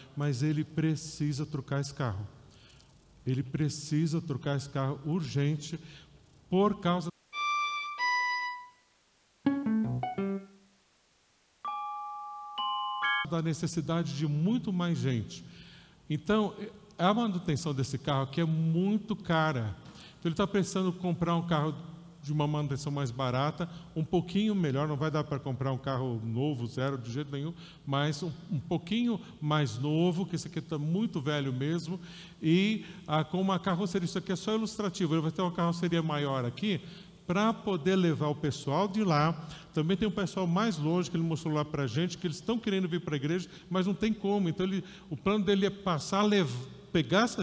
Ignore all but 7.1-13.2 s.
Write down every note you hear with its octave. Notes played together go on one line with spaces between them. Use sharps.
D6
B5
C#4
A3
B1
F#5
G3
G#5 D6
G#5 C6 F#7
D6 F6 G#6 C#7 G7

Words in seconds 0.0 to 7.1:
mas ele precisa trocar esse carro. Ele precisa trocar esse carro urgente por causa